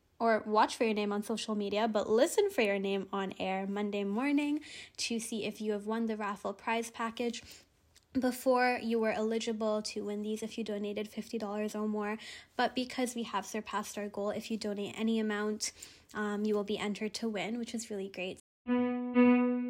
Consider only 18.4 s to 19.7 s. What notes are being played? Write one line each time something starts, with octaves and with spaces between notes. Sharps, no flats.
B3
B3